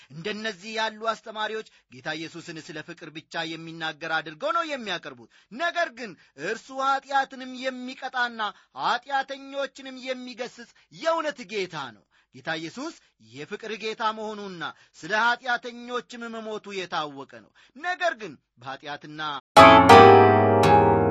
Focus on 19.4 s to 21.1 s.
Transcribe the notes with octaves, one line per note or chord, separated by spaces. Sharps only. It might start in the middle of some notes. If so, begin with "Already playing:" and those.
F2 A2 C#4 E4 A4 C5 D#6
G#2 A#3 B3 E4 G4
E2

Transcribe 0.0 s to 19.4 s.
እንደነዚህ ያሉ አስተማሪዎች ጌታ ኢየሱስን ስለ ፍቅር ብቻ የሚናገር አድርገው ነው የሚያቀርቡት። ነገር ግን እርሱ ኀጢአትንም የሚቀጣና ኀጢአተኞችንም የሚገስጽ የእውነት ጌታ ነው ጌታ ኢየሱስ የፍቅር ጌታ መሆኑና ስለ ኀጢአተኞችም መሞቱ የታወቀ ነው። ነገር ግን በኀጢአትና